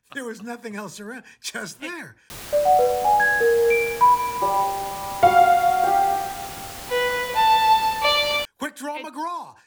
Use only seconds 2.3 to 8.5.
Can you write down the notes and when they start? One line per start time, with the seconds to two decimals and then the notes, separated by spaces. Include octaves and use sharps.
2.53 D5
2.65 F#5
2.79 B4
3.04 G#5
3.20 G#6
3.40 A#4
3.70 D7
4.01 B5
4.42 G3
5.23 F#4 F5 F#5
5.83 G4 G5
6.89 B4
7.35 A5
8.02 D5 D6